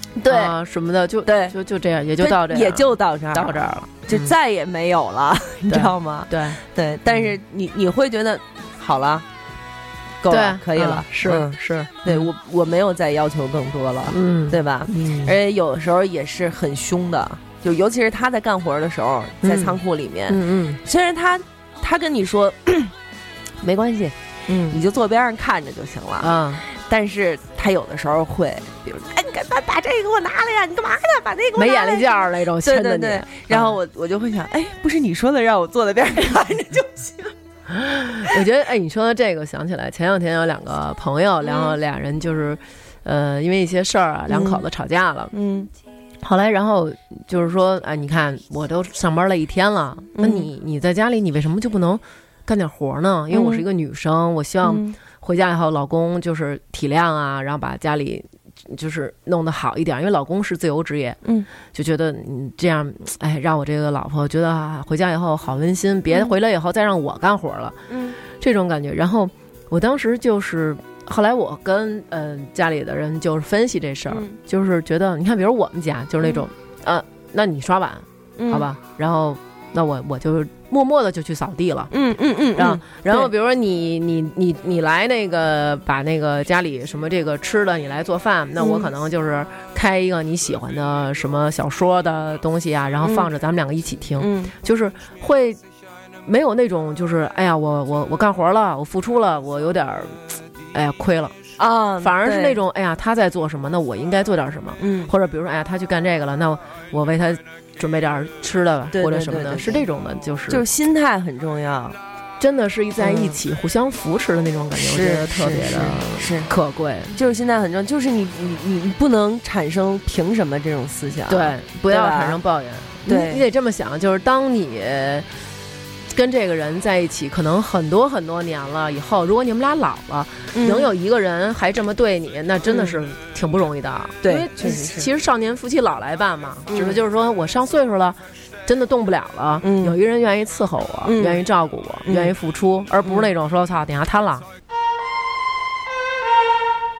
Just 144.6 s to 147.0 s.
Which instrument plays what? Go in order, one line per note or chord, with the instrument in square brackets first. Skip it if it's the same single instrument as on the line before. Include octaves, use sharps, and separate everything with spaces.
[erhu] A#4
C6
C5
A#4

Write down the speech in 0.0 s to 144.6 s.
对啊什么的，就对就就这样，也就到这样，也就到这儿到这儿了，就嗯再也没有了，你知道吗？对对，但是你你会觉得好了，够对了，可以了啊，是嗯是，对我我没有再要求更多了，嗯对吧？嗯而且有的时候也是很凶的，就尤其是他在干活的时候，在嗯。仓库里面，嗯嗯。虽然他他跟你说没关系，嗯。你就坐边上看着就行了，嗯但是他有的时候会，比如说，哎，你干把把这个给我拿来呀，你干嘛呢？把那个没眼力见儿那种，对对对，然后我我就会想，哎，不是你说的让我坐在边上看着就行。我觉得，哎，你说的这个，想起来前两天有两个朋友，然后俩人就是，呃，因为一些事儿啊，两口子吵架了。嗯后来，然后就是说，哎，你看我都上班了一天了，那嗯你你在家里，你为什么就不能干点活呢？因为我是一个女生，我希望嗯回家以后老公就是体谅啊，然后把家里就是弄得好一点，因为老公是自由职业，嗯，就觉得你这样，哎，让我这个老婆觉得、啊、回家以后好温馨，别回来以后再让我干活了，嗯这种感觉。然后我当时就是。后来我跟嗯、呃家里的人就是分析这事儿，嗯。就是觉得你看，比如我们家就是那种，呃，那你刷碗嗯。好，吧，然后那我我就默默的就去扫地了，嗯嗯嗯，然后嗯然后对比如说你你你你来那个把那个家里什么这个吃的你来做饭，那我嗯可能就是开一个你喜欢的什么小说的东西啊，然后放着咱们两个一起听，嗯。就是会没有那种就是哎呀我我我干活了，我付出了，我有点儿哎呀亏了，啊，反而是那种哎呀他在做什么，那我应该做点什么，嗯。或者比如说哎呀他去干这个了，那我为他准备点儿吃的吧，或者什么的，是这种的，就是就是心态很重要，真的是在一起互相扶持的那种感觉，我觉得特别的是是可贵。就是心态很重要，就是你你你你不能产生凭什么这种思想，对，不要产生抱怨。对。你你得这么想，就是当你跟这个人在一起，可能很多很多年了以后，如果你们俩老了，嗯。能有一个人还这么对你，那真的是挺不容易的。对其实少年夫妻老来伴嘛，嗯。指的就是说我上岁数了。真的动不了了，嗯。有一个人愿意伺候我，嗯。愿意照顾我，嗯。愿意付出，而不是那种说操等下瘫了，